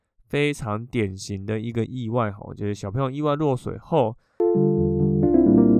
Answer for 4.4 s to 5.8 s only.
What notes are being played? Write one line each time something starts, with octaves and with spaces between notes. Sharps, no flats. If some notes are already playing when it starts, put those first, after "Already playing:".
Already playing: F4 A4
D3 G3
E2
D3 G3
C2 D4 F4
C4 E4
A#2 G3 A#3 D4
A#3